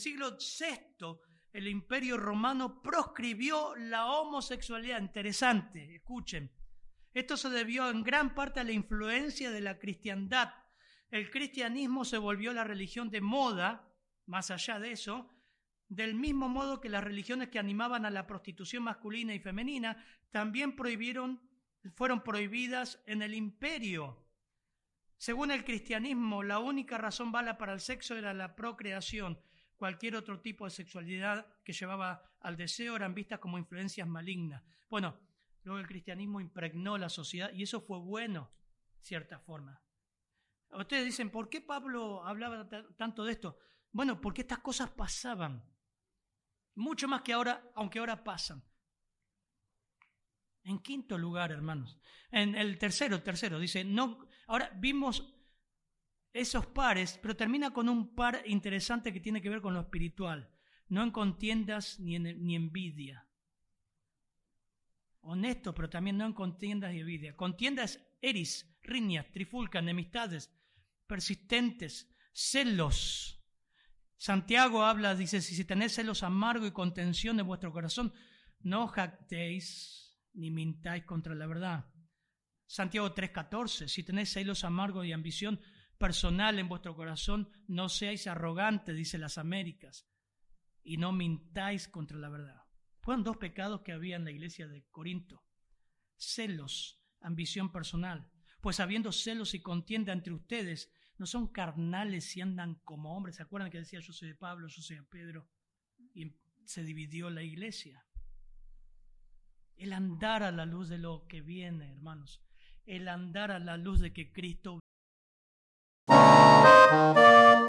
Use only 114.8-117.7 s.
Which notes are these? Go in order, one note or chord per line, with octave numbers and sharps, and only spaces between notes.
B2 D3 A3 C#4 A#5
C5 D#5
D#3
A#3 D5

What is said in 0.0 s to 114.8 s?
siglo VI, el imperio romano proscribió la homosexualidad. Interesante, escuchen. Esto se debió en gran parte a la influencia de la cristiandad el cristianismo se volvió la religión de moda, más allá de eso, del mismo modo que las religiones que animaban a la prostitución masculina y femenina también prohibieron, fueron prohibidas en el imperio. Según el cristianismo, la única razón bala para el sexo era la procreación. Cualquier otro tipo de sexualidad que llevaba al deseo eran vistas como influencias malignas. Bueno, luego el cristianismo impregnó la sociedad y eso fue bueno, cierta forma. Ustedes dicen, ¿por qué Pablo hablaba tanto de esto? Bueno, porque estas cosas pasaban. Mucho más que ahora, aunque ahora pasan. En quinto lugar, hermanos. En el tercero, tercero, dice, no, ahora vimos esos pares, pero termina con un par interesante que tiene que ver con lo espiritual. No en contiendas ni, en, envidia. Honesto, pero también no en contiendas y envidia. Contiendas eris, riñas, trifulcas, enemistades, persistentes, celos. Santiago habla, dice, si tenéis celos amargo y contención en vuestro corazón, no jactéis ni mintáis contra la verdad. Santiago 3:14, si tenéis celos amargos y ambición personal en vuestro corazón, no seáis arrogantes, dice las Américas, y no mintáis contra la verdad. Fueron dos pecados que había en la iglesia de Corinto. Celos, ambición personal. Pues habiendo celos y contienda entre ustedes, no son carnales y andan como hombres. ¿Se acuerdan que decía yo soy de Pablo, yo soy de Pedro? Y se dividió la iglesia. El andar a la luz de lo que viene, hermanos. El andar a la luz de que Cristo